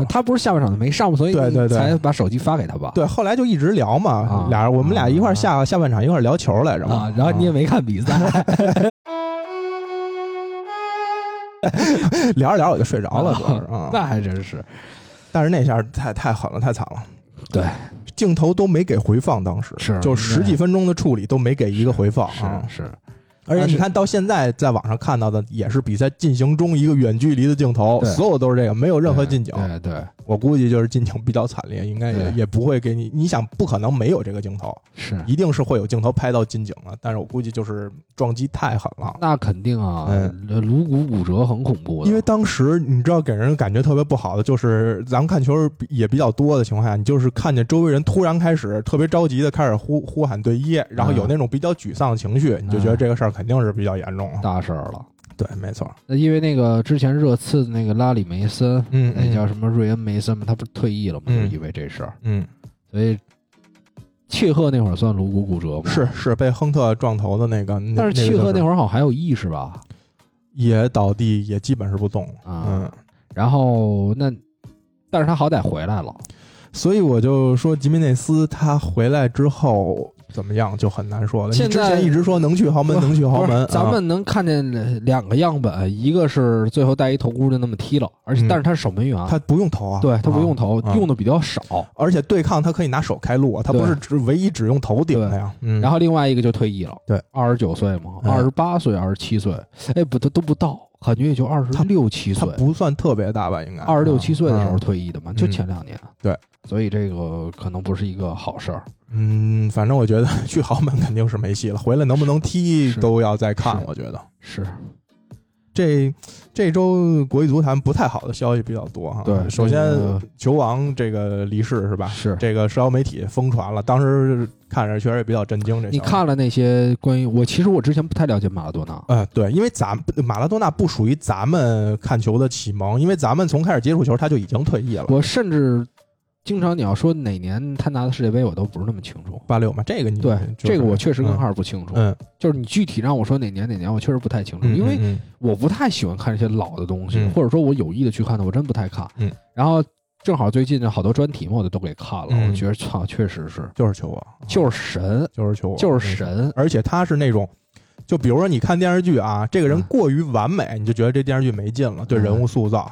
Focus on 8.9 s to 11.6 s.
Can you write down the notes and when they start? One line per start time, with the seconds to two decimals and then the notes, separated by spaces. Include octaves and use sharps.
9.07 E4
9.47 F#4
9.87 F#4
10.66 G#4